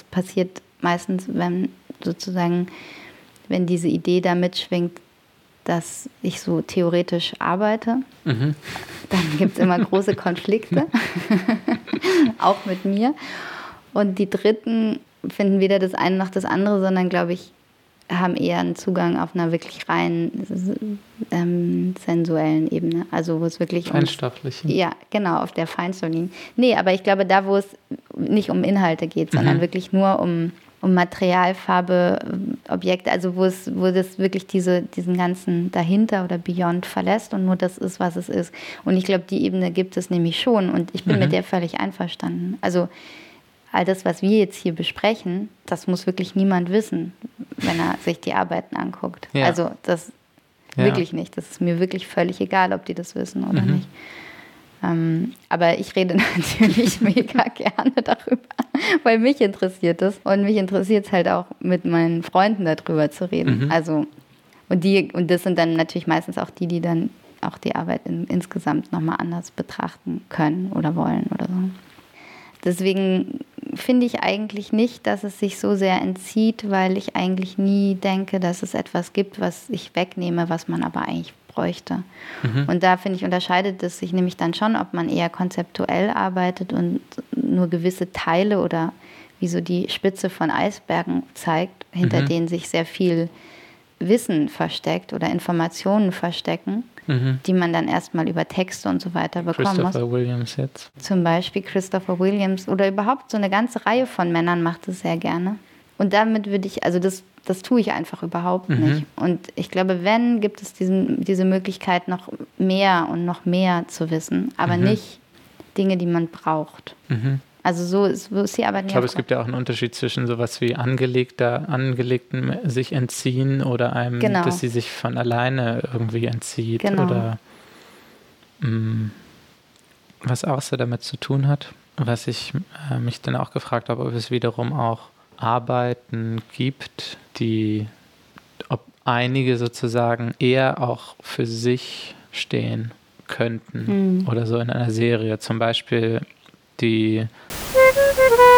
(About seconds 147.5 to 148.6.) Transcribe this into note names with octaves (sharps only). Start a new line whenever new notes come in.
C5
C#5
C5
A#4
B4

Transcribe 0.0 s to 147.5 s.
passiert meistens, wenn sozusagen, wenn diese Idee da mitschwingt, dass ich so theoretisch arbeite, mhm. dann gibt es immer große Konflikte, auch mit mir. Und die Dritten finden weder das eine noch das andere, sondern, glaube ich, haben eher einen Zugang auf einer wirklich rein ähm, sensuellen Ebene. Also wo es wirklich Feinstofflichen. Um, ja, genau, auf der Feinstofflichen. Nee, aber ich glaube, da, wo es nicht um Inhalte geht, sondern mhm. wirklich nur um, um Material, Farbe, Objekte, also wo es, wo das wirklich diese, diesen ganzen dahinter oder beyond verlässt und nur das ist, was es ist. Und ich glaube, die Ebene gibt es nämlich schon und ich bin mhm. mit der völlig einverstanden. Also all das, was wir jetzt hier besprechen, das muss wirklich niemand wissen, wenn er sich die Arbeiten anguckt. Ja. Also das ja. wirklich nicht. Das ist mir wirklich völlig egal, ob die das wissen oder mhm. nicht. Ähm, aber ich rede natürlich mega gerne darüber, weil mich interessiert das. Und mich interessiert es halt auch, mit meinen Freunden darüber zu reden. Mhm. Also, und, die, und das sind dann natürlich meistens auch die, die dann auch die Arbeit in, insgesamt nochmal anders betrachten können oder wollen oder so. Deswegen finde ich eigentlich nicht, dass es sich so sehr entzieht, weil ich eigentlich nie denke, dass es etwas gibt, was ich wegnehme, was man aber eigentlich bräuchte. Mhm. Und da finde ich, unterscheidet es sich nämlich dann schon, ob man eher konzeptuell arbeitet und nur gewisse Teile oder wie so die Spitze von Eisbergen zeigt hinter mhm. denen sich sehr viel Wissen versteckt oder Informationen verstecken, mhm. die man dann erstmal über Texte und so weiter bekommen Christopher muss. Williams jetzt. Zum Beispiel Christopher Williams oder überhaupt so eine ganze Reihe von Männern macht es sehr gerne. Und damit würde ich, also das, das tue ich einfach überhaupt mhm. nicht. Und ich glaube, wenn, gibt es diesen, diese Möglichkeit, noch mehr und noch mehr zu wissen, aber mhm. nicht Dinge, die man braucht. Mhm. Also so ist, so ist die Arbeit nicht. Ich glaube, es gibt ja auch einen Unterschied zwischen sowas wie angelegter, Angelegten sich entziehen oder einem, genau. dass sie sich von alleine irgendwie entzieht genau. oder mh, mm, was auch so damit zu tun hat. Was ich äh, mich dann auch gefragt habe, ob es wiederum auch Arbeiten gibt, die, ob einige sozusagen eher auch für sich stehen könnten mhm. oder so in einer Serie. Zum Beispiel die